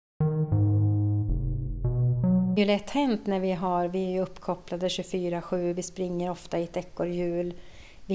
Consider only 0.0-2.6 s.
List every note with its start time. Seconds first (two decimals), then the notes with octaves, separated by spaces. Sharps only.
0.20 D#3
0.52 G#2
1.29 F1
1.84 B2
2.23 F#3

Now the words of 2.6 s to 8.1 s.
ju lätt hänt när vi har, vi är uppkopplade 24-7, vi springer ofta i ett ekorrhjul. Vi